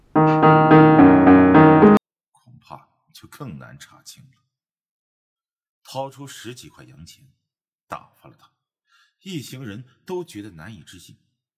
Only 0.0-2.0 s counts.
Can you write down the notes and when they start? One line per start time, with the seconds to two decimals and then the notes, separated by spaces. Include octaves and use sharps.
0.16 D#3
0.43 D#3
0.71 D#3
0.98 F#2
1.27 F#2
1.54 D#3
1.82 G#3